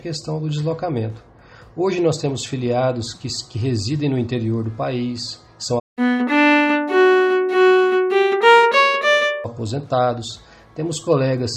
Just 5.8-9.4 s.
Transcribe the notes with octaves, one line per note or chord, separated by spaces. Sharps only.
B3
D4
F#4
F#4
G4
A#4
C#5
D5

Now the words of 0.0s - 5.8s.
questão do deslocamento. Hoje nós temos filiados que, que residem no interior do país, são